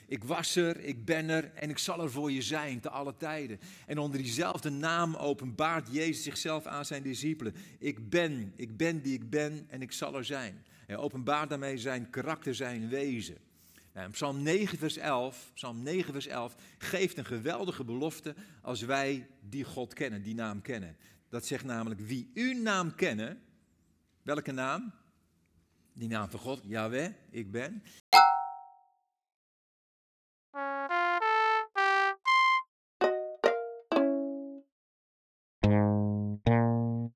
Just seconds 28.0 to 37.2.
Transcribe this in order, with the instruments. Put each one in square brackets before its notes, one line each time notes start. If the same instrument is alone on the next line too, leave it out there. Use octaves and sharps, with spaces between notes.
[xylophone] F#5 G5 A#5 E6 F#6
[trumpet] C#4
F4
A4
G4
C6
[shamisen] F#4 D#5
A#4 D#5 F5
C#4 E4
[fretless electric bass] G#2
A#2